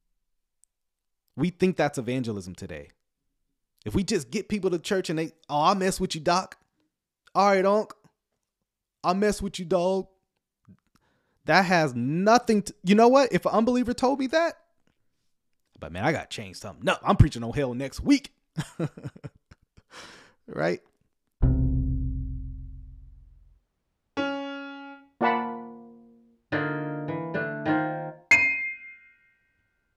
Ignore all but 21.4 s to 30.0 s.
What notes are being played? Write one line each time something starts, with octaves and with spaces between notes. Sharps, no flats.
E1 B1 C3
C#4
A#3 F4 D5 F#5 A5 B5
D3 A#3 D#4 F4
E3
D3 A3 D4
D#3 A#3 F4 C5
C7 D#7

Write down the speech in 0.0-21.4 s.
We think that's evangelism today. If we just get people to church and they, oh, I mess with you, doc. All right, unc. I mess with you, dog. That has nothing to, you know what? If an unbeliever told me that, but man, I got to change something. No, I'm preaching on hell next week. right?